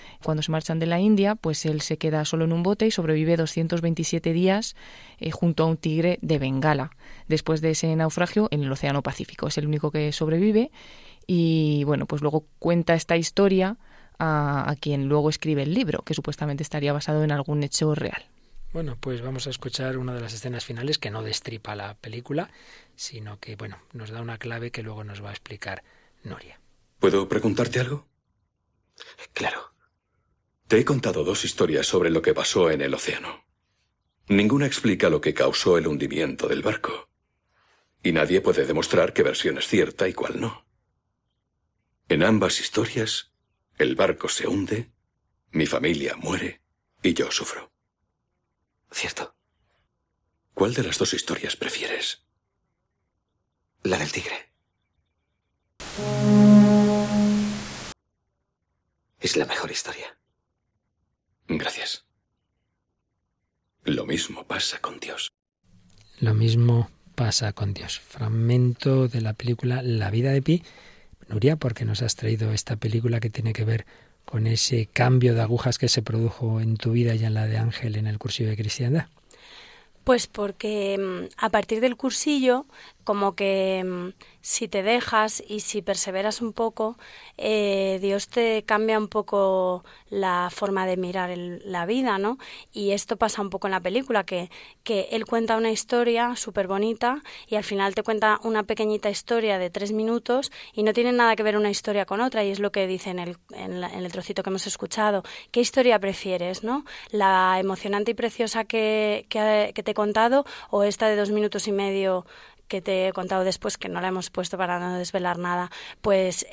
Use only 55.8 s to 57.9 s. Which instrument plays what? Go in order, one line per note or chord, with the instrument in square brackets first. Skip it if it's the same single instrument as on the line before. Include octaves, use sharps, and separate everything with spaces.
[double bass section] C3 G#3